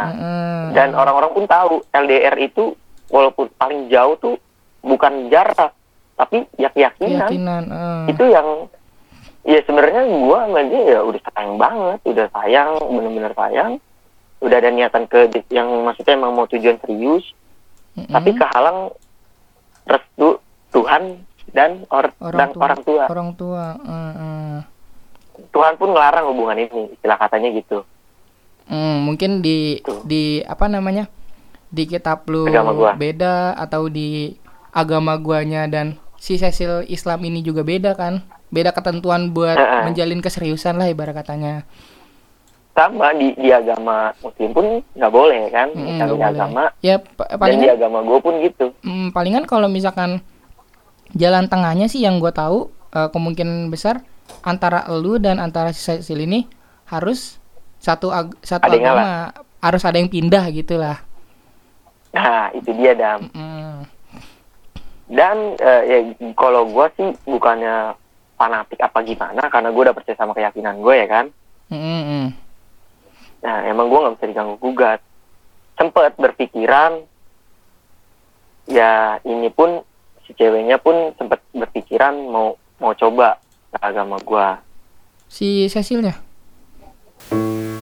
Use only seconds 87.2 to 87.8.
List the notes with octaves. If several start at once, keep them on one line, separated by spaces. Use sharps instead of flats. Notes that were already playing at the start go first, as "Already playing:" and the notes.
A2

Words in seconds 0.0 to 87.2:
Heeh. dan orang-orang pun tahu LDR itu walaupun paling jauh tuh bukan jarak tapi ya keyakinan keyakinan. eh. itu yang ya sebenarnya gua sama dia ya udah sayang banget udah sayang bener-bener sayang udah ada niatan ke yang maksudnya emang mau tujuan serius Mm-mm. tapi kehalang restu Tuhan dan or dan orang tua Orang tua. eh. Tuhan pun ngelarang hubungan ini istilah katanya gitu Hmm, mungkin di Tuh. di apa namanya di kitab lu beda atau di agama guanya dan si Cecil Islam ini juga beda kan? Beda ketentuan buat Heeh. menjalin keseriusan lah ibarat katanya. Sama di di agama muslim pun nggak boleh kan? Mm, nggak di boleh. agama ya pa- dan di agama gue pun gitu. Hmm, palingan kalau misalkan jalan tengahnya sih yang gua tahu eh, kemungkinan besar antara lu dan antara si Cecil ini harus satu ag- satu Ada agama harus ada yang pindah gitulah nah itu dia dam. Mm, dan eh, ya kalau gue sih bukannya fanatik apa gimana karena gue udah percaya sama keyakinan gue ya kan? Mm, mm, mm. nah emang gue nggak bisa diganggu gugat. Sempet berpikiran ya ini pun si ceweknya pun sempet berpikiran mau mau coba ke agama gue si Cecilnya